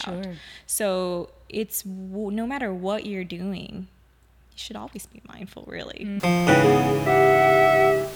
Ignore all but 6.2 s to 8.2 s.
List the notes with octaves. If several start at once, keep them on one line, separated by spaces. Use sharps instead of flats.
F3
G#2 C#3 E3 B4 G5
B3 G#4
G4 E5 F#5